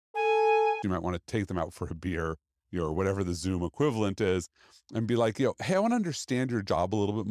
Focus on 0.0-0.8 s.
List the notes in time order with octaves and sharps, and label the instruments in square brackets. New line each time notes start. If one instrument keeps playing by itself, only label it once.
[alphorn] A4 [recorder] G#5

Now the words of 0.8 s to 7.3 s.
You might want to take them out for a beer or whatever the Zoom equivalent is, and be like, you know, hey, I want to understand your job a little bit